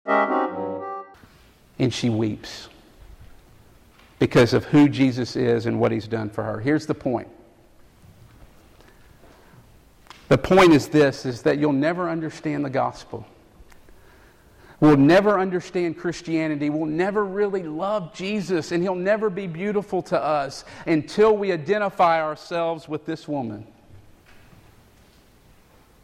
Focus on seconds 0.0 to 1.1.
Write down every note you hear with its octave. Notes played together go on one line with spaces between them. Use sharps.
G#3 C#4 G4 A#4 D#5 E5
C4 C#4 D#4 F#4 G4
G2 F#3
G4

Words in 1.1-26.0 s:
and she weeps because of who Jesus is and what he's done for her. Here's the point. The point is this is that you'll never understand the gospel. We'll never understand Christianity. We'll never really love Jesus, and He'll never be beautiful to us until we identify ourselves with this woman.